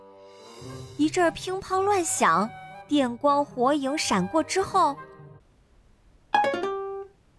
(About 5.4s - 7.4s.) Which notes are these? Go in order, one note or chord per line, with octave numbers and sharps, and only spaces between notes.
G#5
C#5
F4
G4